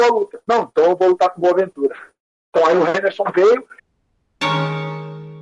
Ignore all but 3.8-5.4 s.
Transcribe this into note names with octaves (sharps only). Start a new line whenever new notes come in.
D#3 G#3 C#4 A#4 C#5 A5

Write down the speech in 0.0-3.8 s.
a luta. Não, então eu vou lutar com o Boaventura. Então aí o Henderson veio